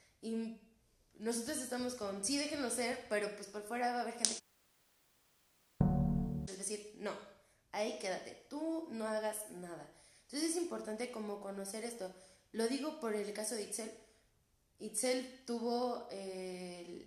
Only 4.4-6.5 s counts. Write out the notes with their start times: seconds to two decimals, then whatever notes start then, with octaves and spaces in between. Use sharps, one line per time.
5.81 D1 D3 F#3 A#3